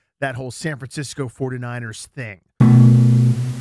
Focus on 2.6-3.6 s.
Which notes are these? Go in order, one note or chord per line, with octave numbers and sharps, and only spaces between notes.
B2 A3